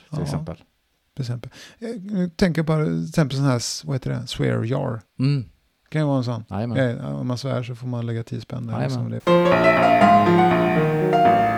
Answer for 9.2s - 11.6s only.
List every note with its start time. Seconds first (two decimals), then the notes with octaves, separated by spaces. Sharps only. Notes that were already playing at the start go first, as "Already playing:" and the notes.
9.27 F3 C5
9.45 C#5
9.51 A#1
9.64 E5
9.77 A#1
9.83 F5
10.01 G#2 F5
10.26 F3
10.38 F#5
10.51 A#1
10.75 D#3
11.01 F#3
11.13 F5
11.25 A1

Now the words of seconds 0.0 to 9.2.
till Ja. exempel. Till exempel. Eh, Nu tänker jag på till exempel sån här, vad heter det, swear jar. Mm. kan ju vara en sån. Jajamän, Eh, Om man svär så får man lägga 10 spänn där, liksom, det är